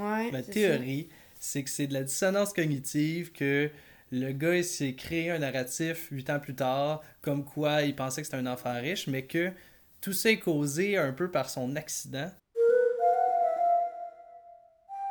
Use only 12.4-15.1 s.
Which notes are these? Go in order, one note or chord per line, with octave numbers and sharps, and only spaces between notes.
A#4
B4
F5
F#5
F5
E5
F5
G5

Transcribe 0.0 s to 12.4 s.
Ouais, Ma théorie, c'est que c'est de la dissonance cognitive que le gars il s'est créé un narratif huit ans plus tard, comme quoi il pensait que c'était un enfant riche, mais que tout ça est causé un peu par son accident.